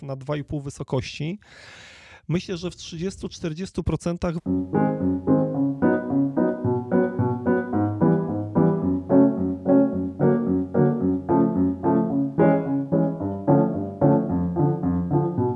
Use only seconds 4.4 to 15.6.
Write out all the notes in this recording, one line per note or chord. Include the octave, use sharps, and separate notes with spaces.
F#2
D#3 G#3 C4
F#2
D#3 G#3 C4
C#3
F#3 B3 D#4
C#3
F#3 B3 D#4
B2
F#3 B3
B2
F#3 B3
G#2
E3 G3 B3
G#2
E3 G3 B3
F#2
C#3 F#3 A3 C#4
F#2
C#3 F#3 A3 C#4
F#2
D3 F#3 A#3
F#2
D3 F#3 A#3
F#2
C#3 F3 A3
F#2
C#3 F3 A3
C#3
E3 G#3 C#4
C#3
E3 G#3 C#4
G2
D3 F3 A3 C#4
G2
D3 F3 A3 C#4
F2
D3 F3
F2
D3 F3
B2